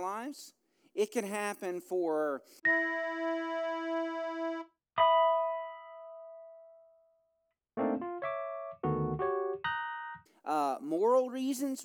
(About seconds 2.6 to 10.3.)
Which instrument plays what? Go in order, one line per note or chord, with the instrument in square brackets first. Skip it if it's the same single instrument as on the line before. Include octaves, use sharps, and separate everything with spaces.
[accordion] E4 [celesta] A#6
[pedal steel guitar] E5 B5 D#6
[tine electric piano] A3 A#3 C4 D4 D#4
F4
C#5 E5 D6
D2 D#3 B3 F#4 A4
F#4 G4 C#5
A#5 D#6 F#6 G6 A#6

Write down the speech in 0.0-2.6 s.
lives. It can happen for